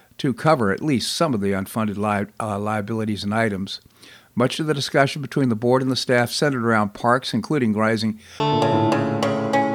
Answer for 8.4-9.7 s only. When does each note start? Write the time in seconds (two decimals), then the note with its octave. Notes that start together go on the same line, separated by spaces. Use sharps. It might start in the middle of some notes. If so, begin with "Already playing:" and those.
Already playing: D3 A3
8.52 A#2
8.62 C#3
8.72 A2
8.92 C#3
9.23 C#3
9.53 C#4